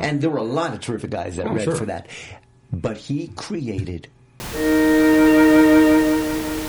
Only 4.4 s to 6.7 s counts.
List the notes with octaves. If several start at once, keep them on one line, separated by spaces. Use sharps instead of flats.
D#4 A#4